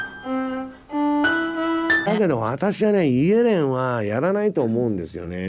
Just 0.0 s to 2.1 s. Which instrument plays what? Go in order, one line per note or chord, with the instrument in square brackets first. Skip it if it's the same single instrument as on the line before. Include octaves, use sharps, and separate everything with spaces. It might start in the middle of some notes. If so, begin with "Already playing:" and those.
Already playing: [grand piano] G6
[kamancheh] C4
D4
[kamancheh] E4 [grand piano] F#6
[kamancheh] E4
[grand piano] A6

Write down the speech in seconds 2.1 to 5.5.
うん、だけど、私はね、イエレンはやらないと思うんですよね。